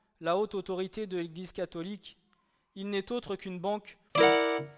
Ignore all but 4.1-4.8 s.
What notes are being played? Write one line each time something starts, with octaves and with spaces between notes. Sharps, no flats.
E4 A#4 D5 F#5